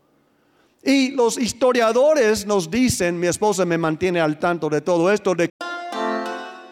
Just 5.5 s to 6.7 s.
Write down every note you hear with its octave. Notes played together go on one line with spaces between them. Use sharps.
F4
A3 C4 F4 G4
F#4